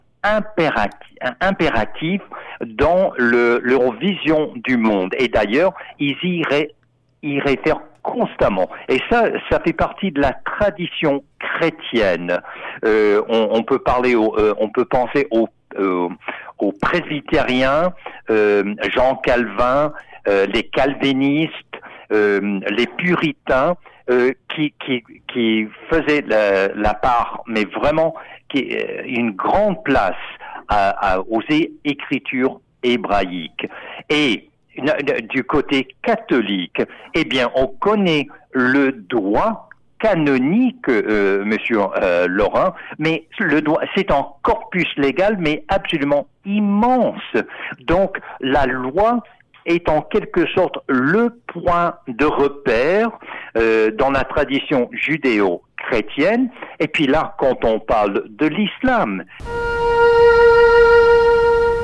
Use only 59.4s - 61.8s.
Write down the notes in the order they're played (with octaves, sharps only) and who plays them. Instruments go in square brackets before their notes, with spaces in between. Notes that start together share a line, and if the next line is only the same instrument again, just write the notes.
[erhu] A#4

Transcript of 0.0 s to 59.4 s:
impératif, impératif dans le, leur vision du monde. Et d'ailleurs, ils y, y réfèrent constamment. Et ça, ça fait partie de la tradition chrétienne. Euh, on, on, peut parler, au, euh, on peut penser aux, euh, aux presbytériens, euh, Jean Calvin, euh, les calvinistes, les puritains, qui, qui, qui faisaient la, part, mais vraiment qui, une grande place à, aux écritures hébraïques. Et du côté catholique, eh bien, on connaît le droit canonique, euh, Monsieur euh, Laurent, mais le droit, c'est un corpus légal, mais absolument immense. Donc, la loi est en quelque sorte le point de repère euh, dans la tradition judéo-chrétienne. Et puis là, quand on parle de l'islam,